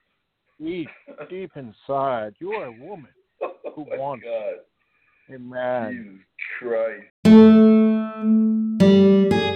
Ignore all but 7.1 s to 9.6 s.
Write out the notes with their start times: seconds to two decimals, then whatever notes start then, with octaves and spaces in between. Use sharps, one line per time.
7.25 A3
8.80 G3
9.31 G#4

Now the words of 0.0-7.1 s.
deep, deep inside, you are a woman oh who my wants God. a man Christ.